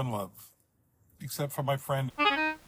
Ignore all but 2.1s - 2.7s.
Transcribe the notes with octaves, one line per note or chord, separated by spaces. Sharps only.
D4
G#4
C#4
D#4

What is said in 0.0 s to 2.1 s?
and love, except for my friend